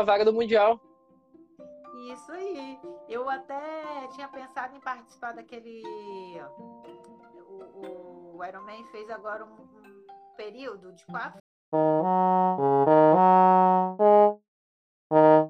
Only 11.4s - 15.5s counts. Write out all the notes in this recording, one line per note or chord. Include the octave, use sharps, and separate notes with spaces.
D#3
F#3
C#3
D#3
F#3
G#3
D#3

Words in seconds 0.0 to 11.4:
vaga do Mundial. Isso aí. Eu até tinha pensado em participar daquele. O, o Ironman fez agora um, um período de quatro